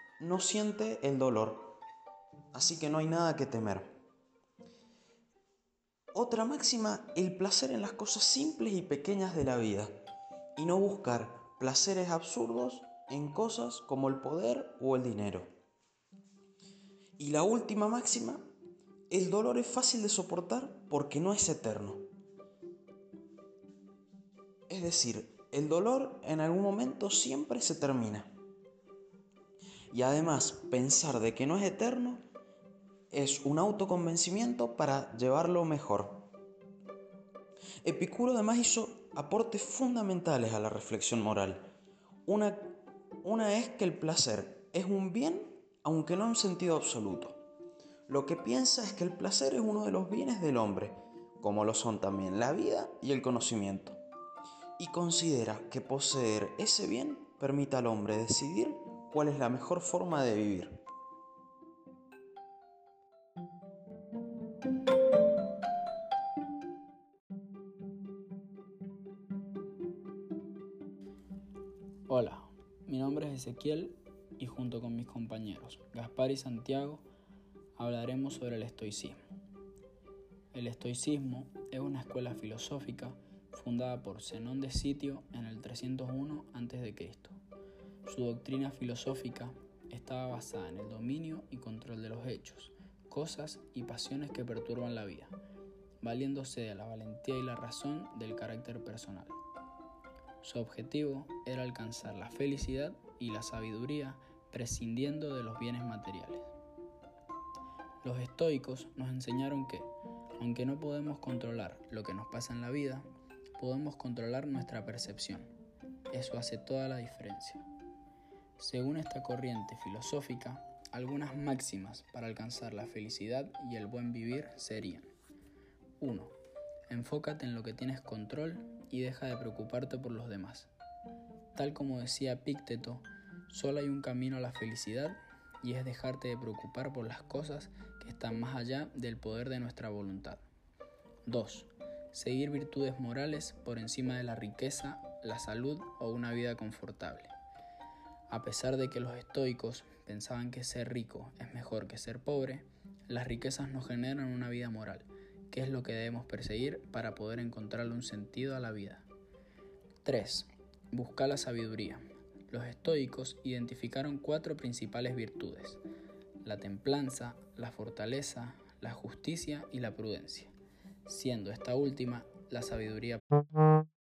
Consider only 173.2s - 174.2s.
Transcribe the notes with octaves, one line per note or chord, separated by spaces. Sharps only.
D3
D#3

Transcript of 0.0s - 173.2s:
no siente el dolor, así que no hay nada que temer. Otra máxima, el placer en las cosas simples y pequeñas de la vida, y no buscar placeres absurdos en cosas como el poder o el dinero. Y la última máxima, el dolor es fácil de soportar porque no es eterno. Es decir, el dolor en algún momento siempre se termina. Y además, pensar de que no es eterno es un autoconvencimiento para llevarlo mejor. Epicuro además hizo aportes fundamentales a la reflexión moral. Una, una es que el placer es un bien, aunque no en sentido absoluto. Lo que piensa es que el placer es uno de los bienes del hombre, como lo son también la vida y el conocimiento y considera que poseer ese bien permite al hombre decidir cuál es la mejor forma de vivir. Hola, mi nombre es Ezequiel y junto con mis compañeros Gaspar y Santiago hablaremos sobre el estoicismo. El estoicismo es una escuela filosófica fundada por Zenón de Sitio en el 301 a.C. Su doctrina filosófica estaba basada en el dominio y control de los hechos, cosas y pasiones que perturban la vida, valiéndose de la valentía y la razón del carácter personal. Su objetivo era alcanzar la felicidad y la sabiduría prescindiendo de los bienes materiales. Los estoicos nos enseñaron que, aunque no podemos controlar lo que nos pasa en la vida, podemos controlar nuestra percepción. Eso hace toda la diferencia. Según esta corriente filosófica, algunas máximas para alcanzar la felicidad y el buen vivir serían 1. Enfócate en lo que tienes control y deja de preocuparte por los demás. Tal como decía Pícteto, solo hay un camino a la felicidad y es dejarte de preocupar por las cosas que están más allá del poder de nuestra voluntad. 2 seguir virtudes morales por encima de la riqueza, la salud o una vida confortable. A pesar de que los estoicos pensaban que ser rico es mejor que ser pobre, las riquezas nos generan una vida moral, que es lo que debemos perseguir para poder encontrarle un sentido a la vida. 3. Buscar la sabiduría. Los estoicos identificaron cuatro principales virtudes, la templanza, la fortaleza, la justicia y la prudencia siendo esta última la sabiduría